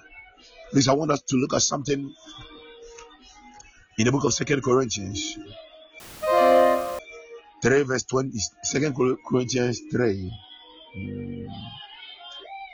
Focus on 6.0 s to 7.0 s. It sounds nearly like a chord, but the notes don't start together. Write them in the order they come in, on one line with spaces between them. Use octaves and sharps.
D#5 C5 F4 D5 C4